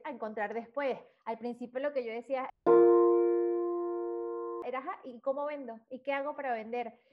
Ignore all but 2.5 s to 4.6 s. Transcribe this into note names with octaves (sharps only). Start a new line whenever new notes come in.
F4 A#4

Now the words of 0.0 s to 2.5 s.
a encontrar después. Al principio lo que yo decía